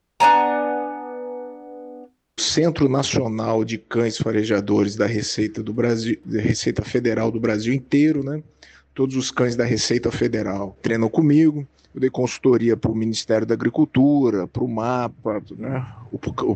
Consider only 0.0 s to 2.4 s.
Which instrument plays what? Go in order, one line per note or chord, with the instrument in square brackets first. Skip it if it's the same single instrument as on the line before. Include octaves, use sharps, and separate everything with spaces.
[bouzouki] B3 D4 G#5 A#5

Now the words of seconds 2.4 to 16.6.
Centro Nacional de Cães Farejadores da Receita do Brasil, da Receita Federal do Brasil inteiro, né? Todos os cães da Receita Federal treinam comigo. Eu dei consultoria para o Ministério da Agricultura, para o MAPA, né, o, o